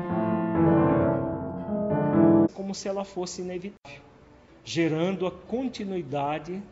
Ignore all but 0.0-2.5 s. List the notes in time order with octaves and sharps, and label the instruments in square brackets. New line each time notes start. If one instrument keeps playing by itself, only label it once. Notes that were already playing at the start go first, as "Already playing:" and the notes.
Already playing: [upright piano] F3 F4
A2
A2
F#1 E3 E4
D3 D4
C3 C4
C#4
C2
C2
F3
G#3
D3 F3 D4
G#2 E3 E4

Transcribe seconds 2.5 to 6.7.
como se ela fosse inevitável, gerando a continuidade